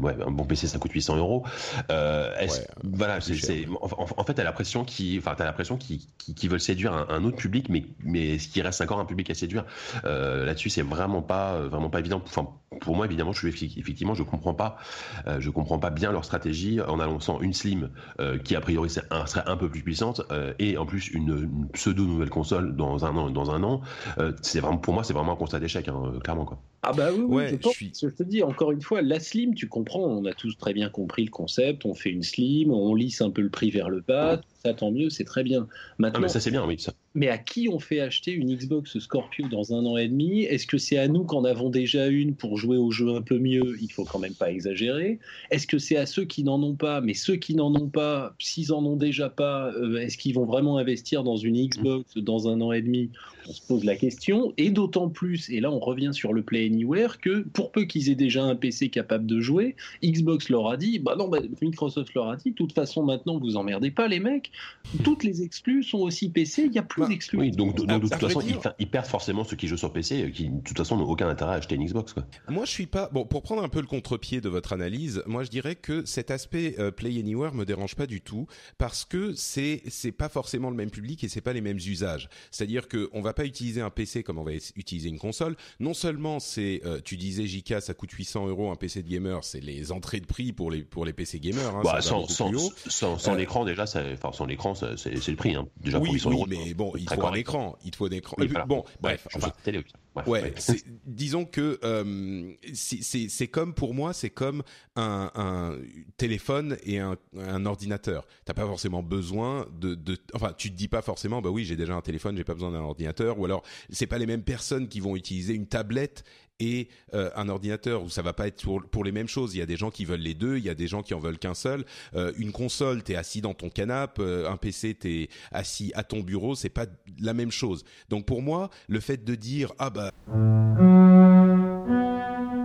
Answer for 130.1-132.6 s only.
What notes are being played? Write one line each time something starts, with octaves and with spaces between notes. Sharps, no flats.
A2
F#3
B3